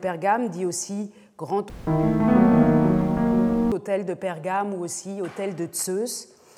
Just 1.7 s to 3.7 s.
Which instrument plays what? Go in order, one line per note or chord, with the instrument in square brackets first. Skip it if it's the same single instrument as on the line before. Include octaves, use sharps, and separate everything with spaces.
[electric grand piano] D#3 E4
A3
A3
B3
F#3 A#3
D#3
A#3
D#3
F#3
A#3
A#3
F#3
A#3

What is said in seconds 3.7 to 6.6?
hôtel de Pergame ou aussi hôtel de Zeus